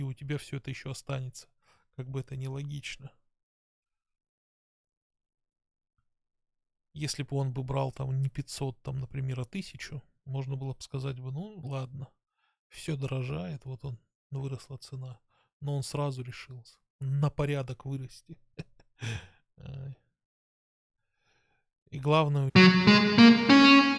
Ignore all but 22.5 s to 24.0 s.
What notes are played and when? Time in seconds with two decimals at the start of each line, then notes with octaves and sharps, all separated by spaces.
22.56 F#3
22.87 G#3
23.18 A#3
23.50 C#4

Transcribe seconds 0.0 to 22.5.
у тебя все это еще останется. Как бы это нелогично. Если бы он бы брал там не 500, там, например, а 1000, можно было бы сказать бы, ну, ладно, все дорожает, вот он, выросла цена. Но он сразу решился на порядок вырасти. И главное у